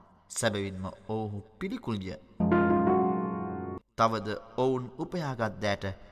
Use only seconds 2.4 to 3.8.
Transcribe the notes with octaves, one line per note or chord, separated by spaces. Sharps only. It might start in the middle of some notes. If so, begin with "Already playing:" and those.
Already playing: F#2 F3 G#3
F4
F4
F#4